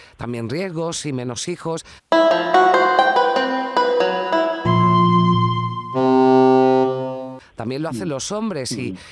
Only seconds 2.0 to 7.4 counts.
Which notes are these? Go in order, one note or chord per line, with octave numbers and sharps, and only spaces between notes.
E4
F3
F#4
C5
G5
B4
C4
B4
F#3
E4
A#2 F3 C6
C3